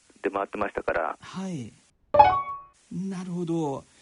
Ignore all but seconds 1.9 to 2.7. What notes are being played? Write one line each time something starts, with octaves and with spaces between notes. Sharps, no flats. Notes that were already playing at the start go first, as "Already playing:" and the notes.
D5
G#5
F#5
C#6